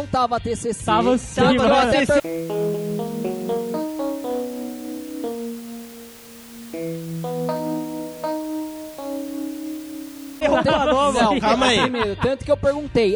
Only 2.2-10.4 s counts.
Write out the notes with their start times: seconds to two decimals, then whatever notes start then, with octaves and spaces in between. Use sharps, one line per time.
2.24 E3
2.50 G#3
2.74 G#3
2.99 A#3
3.25 F#3
3.49 A#3
3.74 D#4
3.99 C#4
4.24 B3
5.24 A#3
6.73 E3
7.24 B3
7.49 D#4
8.24 D#4
8.98 C#4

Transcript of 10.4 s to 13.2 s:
perguntei- nova. Não, Calma aí. Primeiro, tanto que eu perguntei,